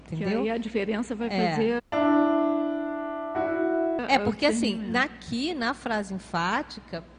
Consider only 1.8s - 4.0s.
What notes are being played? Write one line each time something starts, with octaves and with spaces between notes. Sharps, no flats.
D4 E4
E4 F#4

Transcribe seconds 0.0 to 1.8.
Entendeu? Que aí a diferença vai é, fazer.